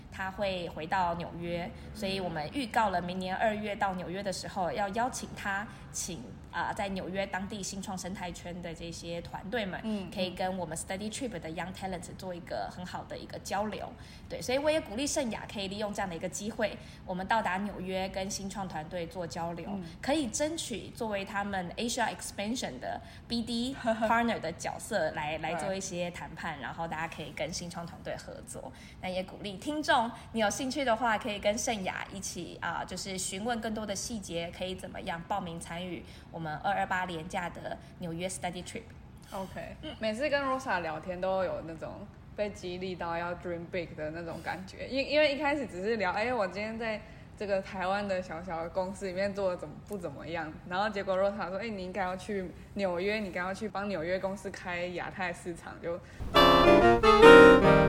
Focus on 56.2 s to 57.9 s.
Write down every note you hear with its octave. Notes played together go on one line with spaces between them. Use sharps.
C#3 F3 C4 D5 E5
G2 C#3 G3 D4 E4 F4
A#2 A#3 F4
A3 G#4 A4
D3 F#3 C4 D#4 A#4
F2 D#3 G3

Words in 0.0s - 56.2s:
他会回到纽约，所以我们预告了明年二月到纽约的时候，要邀请他，请啊在纽约当地新创生态圈的这些团队们，嗯，可以跟我们 Study Trip 的 Young Talent 做一个很好的一个交流。对，所以我也鼓励盛雅可以利用这样的一个机会，我们到达纽约跟新创团队做交流，可以争取作为他们 Asia Expansion 的 BD Partner 的角色来来做一些谈判，然后大家可以跟新创团队合作。那也鼓励听众。你有兴趣的话，可以跟盛雅一起啊，就是询问更多的细节，可以怎么样报名参与我们二二八廉价的纽约 study trip。OK，每次跟 Rosa 聊天都有那种被激励到要 dream big 的那种感觉，因因为一开始只是聊，哎，我今天在 这个台湾的小小的公司里面做的怎么不怎么样，然后结果 Rosa 说，哎，你应该要去纽约，你该要去帮纽约公司开亚太市场，就。